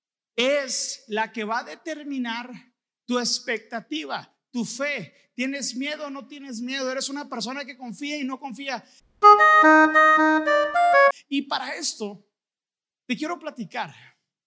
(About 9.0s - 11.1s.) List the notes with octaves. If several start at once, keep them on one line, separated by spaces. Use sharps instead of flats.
G#4
D#5
D#4
D#5
D#4
D5
F5
C#5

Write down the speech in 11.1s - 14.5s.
Y para esto, te quiero platicar